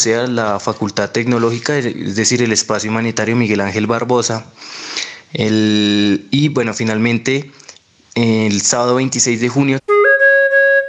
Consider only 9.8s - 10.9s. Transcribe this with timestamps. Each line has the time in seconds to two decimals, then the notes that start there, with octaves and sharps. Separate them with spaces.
9.88 G#4
10.04 C#5
10.19 C#5
10.51 C#5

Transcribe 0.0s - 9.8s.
sea la Facultad Tecnológica, es decir, el espacio humanitario Miguel Ángel Barbosa. y bueno, finalmente, el sábado 26 de junio